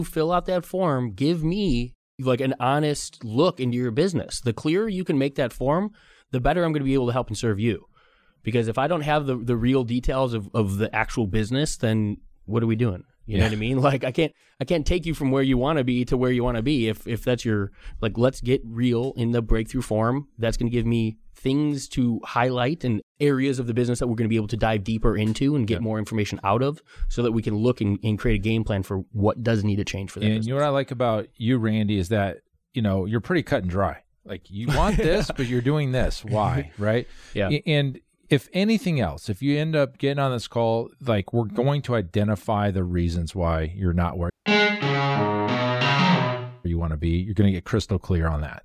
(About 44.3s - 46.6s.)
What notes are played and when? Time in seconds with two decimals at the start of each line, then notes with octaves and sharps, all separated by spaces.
44.48 G#3
44.82 C#3
45.15 G#2
45.48 B2
45.81 C#3
45.98 F#3
46.14 B2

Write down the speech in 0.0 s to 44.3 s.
fill out that form, give me like an honest look into your business. The clearer you can make that form, the better I'm going to be able to help and serve you. Because if I don't have the the real details of of the actual business, then what are we doing? You know what I mean? Like I can't I can't take you from where you want to be to where you want to be if if that's your like let's get real in the breakthrough forum. That's going to give me things to highlight and areas of the business that we're going to be able to dive deeper into and get more information out of so that we can look and, and create a game plan for what does need to change for that And business. you know what I like about you, Randy, is that you know you're pretty cut and dry. Like you want this, but you're doing this. Why? Right? Yeah. And if anything else, if you end up getting on this call, like we're going to identify the reasons why you're not where